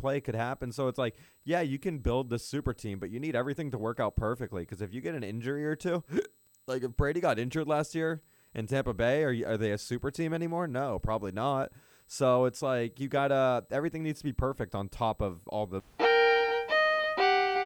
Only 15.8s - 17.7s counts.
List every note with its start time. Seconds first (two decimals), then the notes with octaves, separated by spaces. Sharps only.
15.99 A#4 G5
16.69 D#5
17.17 G4 F#5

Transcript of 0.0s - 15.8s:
play could happen. So it's like, yeah, you can build the super team, but you need everything to work out perfectly. Because if you get an injury or two, like if Brady got injured last year in Tampa Bay, are you, are they a super team anymore? No, probably not. So it's like you gotta everything needs to be perfect on top of all the